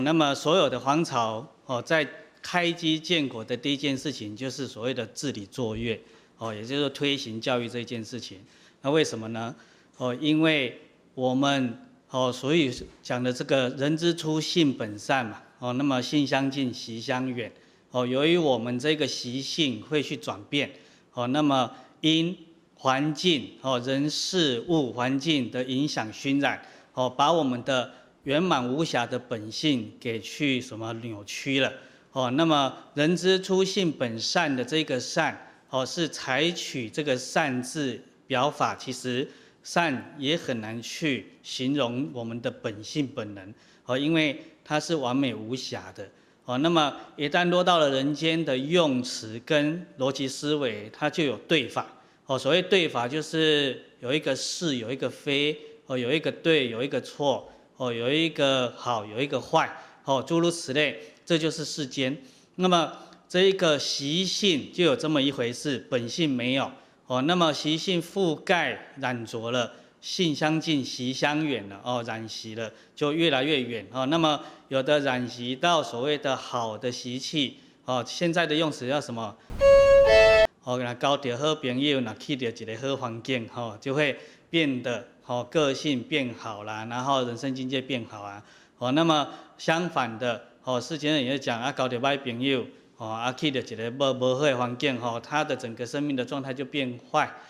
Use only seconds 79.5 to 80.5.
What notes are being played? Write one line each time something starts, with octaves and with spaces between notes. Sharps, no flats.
C#5
A4 E5